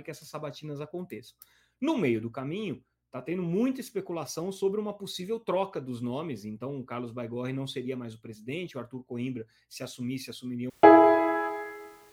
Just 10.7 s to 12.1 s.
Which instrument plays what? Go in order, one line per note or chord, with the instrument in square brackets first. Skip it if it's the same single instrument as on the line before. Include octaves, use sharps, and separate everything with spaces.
[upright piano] E4 G#4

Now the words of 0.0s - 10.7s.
e que essas sabatinas aconteçam. No meio do caminho, está tendo muita especulação sobre uma possível troca dos nomes. Então, o Carlos Baigorre não seria mais o presidente, o Arthur Coimbra, se assumisse, assumiria